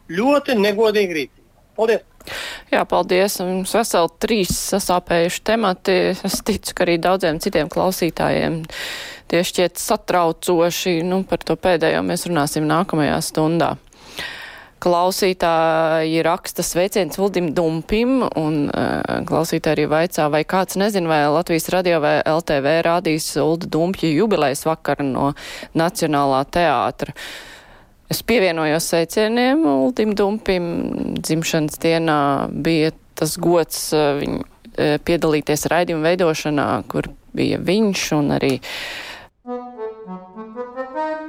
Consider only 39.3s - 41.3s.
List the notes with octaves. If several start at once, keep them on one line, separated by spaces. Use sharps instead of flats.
B3
A3
F#3
A3
B3
C4
D#4